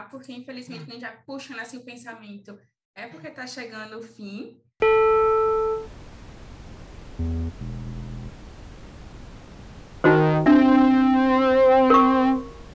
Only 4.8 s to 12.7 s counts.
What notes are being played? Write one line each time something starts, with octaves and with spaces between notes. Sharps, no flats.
A4
E2
E1
D#3 D#4 F#4 C5
C4 D4 E5
A#4 C#6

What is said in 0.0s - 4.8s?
Porque infelizmente a gente já puxa assim, o pensamento. É porque está chegando o fim,